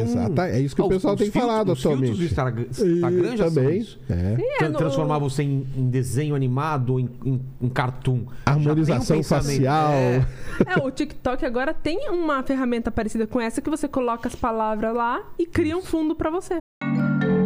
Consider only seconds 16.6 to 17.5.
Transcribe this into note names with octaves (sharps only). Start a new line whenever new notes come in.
D3 G3 A#3 C#4 D4
B4 D5 F6
F#3 A4 C5